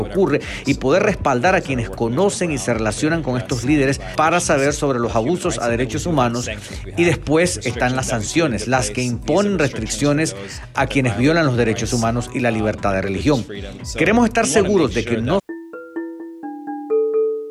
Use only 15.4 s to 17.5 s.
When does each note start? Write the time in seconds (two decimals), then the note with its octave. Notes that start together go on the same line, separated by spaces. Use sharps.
15.49 E4
15.73 B4
15.96 E4
16.20 E4
16.43 D4
16.67 D4
16.90 A4
17.14 A4